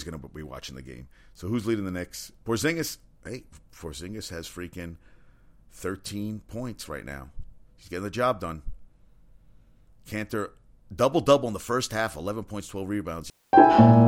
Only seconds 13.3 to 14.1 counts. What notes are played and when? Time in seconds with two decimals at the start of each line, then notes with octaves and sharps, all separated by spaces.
13.53 G5
13.57 E4 G#5
13.78 A#2